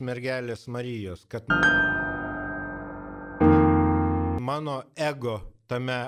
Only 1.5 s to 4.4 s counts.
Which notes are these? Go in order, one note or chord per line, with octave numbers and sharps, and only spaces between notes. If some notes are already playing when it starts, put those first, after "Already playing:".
Already playing: G1 G2 F3 D#6 F6 G6
G6
F2 D#3 A#3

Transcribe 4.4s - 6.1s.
mano ego tame